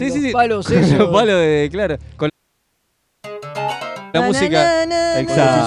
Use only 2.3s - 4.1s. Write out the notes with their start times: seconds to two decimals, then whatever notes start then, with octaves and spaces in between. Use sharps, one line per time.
3.24 G#3
3.42 D3
3.55 C#3 G#3 D#5 A5
3.68 C#4 B4 F#5 A#5
3.81 A#3 D#4 C5 E5
3.96 G3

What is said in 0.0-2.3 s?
Sí, los sí, sí. palos Con esos. los palos de, claro, con